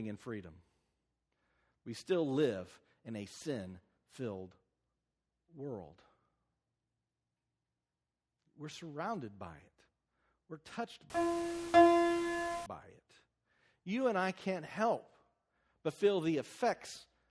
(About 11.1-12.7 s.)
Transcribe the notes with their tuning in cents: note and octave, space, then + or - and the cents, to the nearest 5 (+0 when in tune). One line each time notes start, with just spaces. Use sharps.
F4 -45
F4 -40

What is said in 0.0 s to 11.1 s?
in freedom. We still live in a sin filled world. We're surrounded by it, we're touched